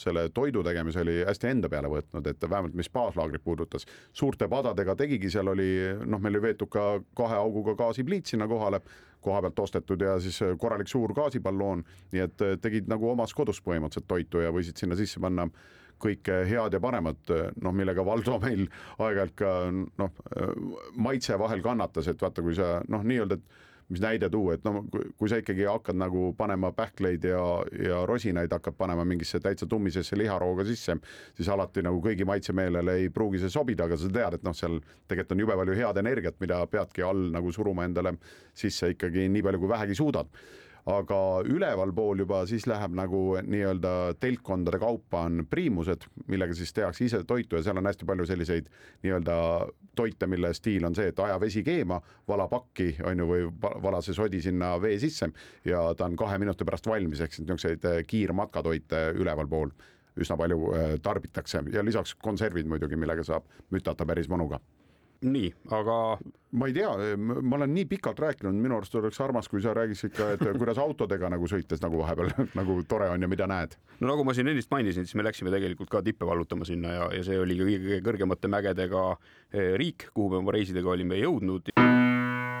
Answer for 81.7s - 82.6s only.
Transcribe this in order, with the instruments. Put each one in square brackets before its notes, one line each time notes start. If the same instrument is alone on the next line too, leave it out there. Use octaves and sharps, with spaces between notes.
[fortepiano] B2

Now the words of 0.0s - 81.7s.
selle toidu tegemise oli hästi enda peale võtnud, et vähemalt mis baaslaagrit puudutas, suurte padadega tegigi, seal oli noh, meil oli veetud ka kahe auguga gaasipliit sinna kohale, koha pealt ostetud ja siis korralik suur gaasiballoon, nii et tegid nagu omas kodus põhimõtteliselt toitu ja võisid sinna sisse panna kõike head ja paremat, noh, millega Valdo meil aeg-ajalt ka noh, maitse vahel kannatas, et vaata, kui sa noh, nii-öelda, et mis näide tuua, et no kui sa ikkagi hakkad nagu panema pähkleid ja, ja rosinaid hakkad panema mingisse täitsa tummisesse liharooga sisse, siis alati nagu kõigi maitsemeelele ei pruugi see sobida, aga sa tead, et noh, seal tegelikult on jube palju head energiat, mida peadki all nagu suruma endale sisse ikkagi nii palju, kui vähegi suudad aga ülevalpool juba siis läheb nagu nii-öelda telkkondade kaupa on priimused, millega siis tehakse ise toitu ja seal on hästi palju selliseid nii-öelda toite, mille stiil on see, et aja vesi keema, vala pakki on ju, või vala see sodi sinna vee sisse ja ta on kahe minuti pärast valmis, ehk siis niisuguseid eh, kiirmatkatoite ülevalpool üsna palju eh, tarbitakse. Ja lisaks konservid muidugi, millega saab mütata päris mõnuga nii, aga. ma ei tea, ma olen nii pikalt rääkinud, minu arust oleks armas, kui sa räägiksid ka, et kuidas autodega nagu sõites nagu vahepeal nagu tore on ja mida näed. no nagu ma siin ennist mainisin, siis me läksime tegelikult ka tippe vallutama sinna ja, ja see oli kõige kõrgemate mägedega eh, riik, kuhu me oma reisidega olime jõudnud